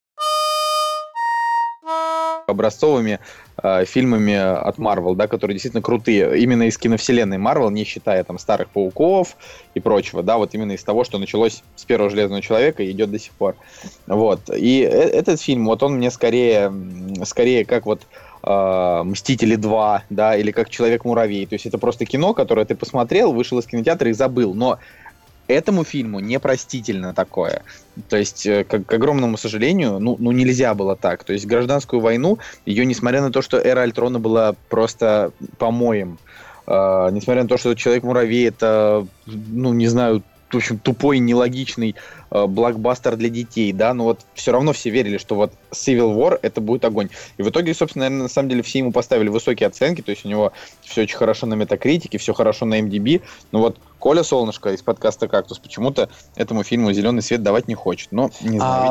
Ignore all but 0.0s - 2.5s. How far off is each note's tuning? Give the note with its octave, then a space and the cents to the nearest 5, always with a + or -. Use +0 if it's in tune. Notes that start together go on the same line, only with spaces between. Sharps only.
D#5 -25
A#5 +5
E4 -35